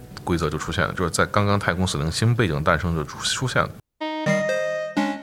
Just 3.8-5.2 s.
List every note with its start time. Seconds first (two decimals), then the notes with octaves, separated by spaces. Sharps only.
4.01 D#4
4.26 D#3 G3 D#5 C7
4.49 C5
4.97 G#3 C#4 D4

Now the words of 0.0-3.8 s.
规则就出现了，就是在刚刚太空死灵新背景诞生就出出现了。